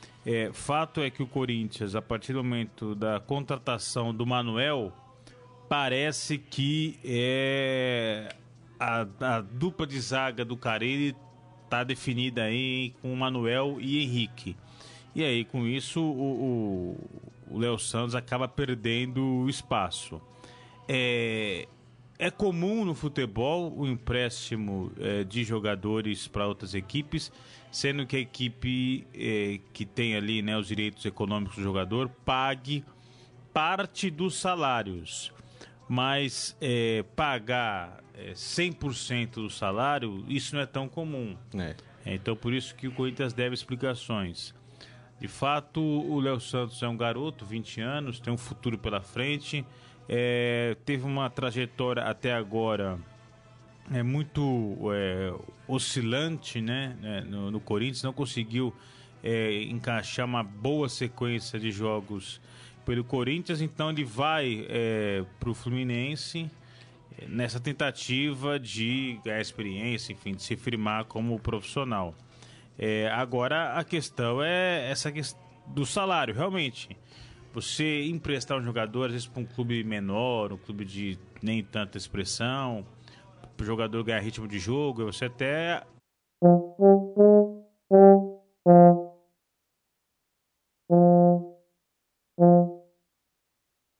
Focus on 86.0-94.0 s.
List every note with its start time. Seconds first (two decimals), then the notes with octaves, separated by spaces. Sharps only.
86.43 F3
86.81 G3
87.18 G#3
87.92 G3
88.67 F3
90.91 F3
92.40 F3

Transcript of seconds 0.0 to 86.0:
É, fato é que o Corinthians, a partir do momento da contratação do Manuel, parece que é a, a dupla de zaga do Carille tá definida aí com Manuel e Henrique. E aí, com isso, o Léo Santos acaba perdendo espaço. É, é comum no futebol o empréstimo é, de jogadores para outras equipes, sendo que a equipe é, que tem ali né, os direitos econômicos do jogador pague parte dos salários. Mas é, pagar é, 100% do salário, isso não é tão comum. É. Então por isso que o Corinthians deve explicações. De fato, o Léo Santos é um garoto, 20 anos, tem um futuro pela frente é, teve uma trajetória até agora é muito é, oscilante né, né, no, no, Corinthians, não conseguiu é, encaixar uma boa sequência de jogos pelo Corinthians, então ele vai é, para o Fluminense nessa tentativa de ganhar experiência, enfim, de se firmar como profissional. É, agora a questão é essa questão do salário, realmente. Você emprestar um jogador, às vezes, para um clube menor, um clube de nem tanta expressão, para o jogador ganhar ritmo de jogo, você até